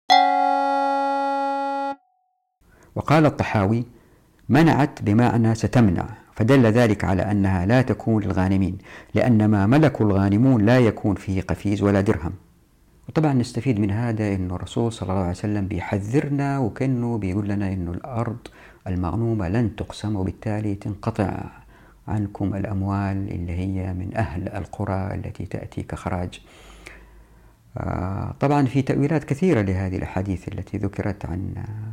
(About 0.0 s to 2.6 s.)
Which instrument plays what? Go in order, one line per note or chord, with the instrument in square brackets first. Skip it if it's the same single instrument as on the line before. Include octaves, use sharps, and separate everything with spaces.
[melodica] C#4 [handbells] F#5 G5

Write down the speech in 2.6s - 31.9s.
وقال الطحاوي منعت بمعنى ستمنع فدل ذلك على أنها لا تكون للغانمين لأن ما ملك الغانمون لا يكون فيه قفيز ولا درهم. وطبعا نستفيد من هذا أنه الرسول صلى الله عليه وسلم بيحذرنا وكأنه بيقول لنا أنه الأرض المغنومة لن تقسم وبالتالي تنقطع عنكم الأموال اللي هي من أهل القرى التي تأتي كخراج. آه، طبعا في تأويلات كثيرة لهذه الأحاديث التي ذكرت عن